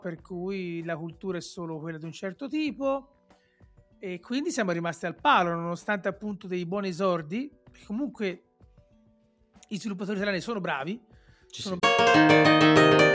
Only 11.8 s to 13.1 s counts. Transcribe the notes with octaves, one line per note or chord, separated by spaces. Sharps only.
A#3 C#5
A#3
C5
D#3
D#3 D5
D#3 D#5
D#3 E5
C3 D#5
C3
D5